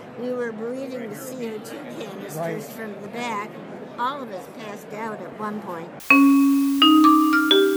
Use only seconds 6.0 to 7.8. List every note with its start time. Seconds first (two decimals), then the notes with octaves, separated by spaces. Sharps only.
6.10 C#4
6.82 D#4
7.04 D6
7.33 F6
7.51 G4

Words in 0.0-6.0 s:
we were breathing the CO2 canisters Right. from the back. All of us passed out at one point.